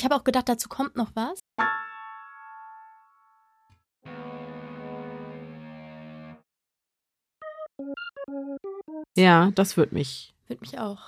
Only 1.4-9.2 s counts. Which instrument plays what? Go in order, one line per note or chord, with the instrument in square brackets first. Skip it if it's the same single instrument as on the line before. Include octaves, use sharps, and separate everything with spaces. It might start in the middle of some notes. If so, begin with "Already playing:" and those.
[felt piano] A5 C#6 E6 F6 G#6 A6
[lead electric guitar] D#2 [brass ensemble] G#3 B3
[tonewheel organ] D#5
C#4
F6
C#5
C#4
G4
D#4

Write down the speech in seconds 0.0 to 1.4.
Ich habe auch gedacht, dazu kommt noch was.